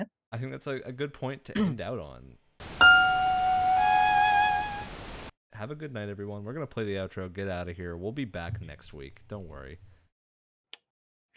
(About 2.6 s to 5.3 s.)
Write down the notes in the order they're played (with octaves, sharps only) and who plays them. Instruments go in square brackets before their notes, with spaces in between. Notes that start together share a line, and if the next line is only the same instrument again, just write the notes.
[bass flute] F#5 [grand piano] F6
[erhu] G#5